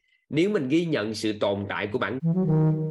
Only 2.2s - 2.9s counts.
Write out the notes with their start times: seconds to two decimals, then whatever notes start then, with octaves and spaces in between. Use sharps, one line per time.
2.22 E3
2.34 F#3
2.46 D#3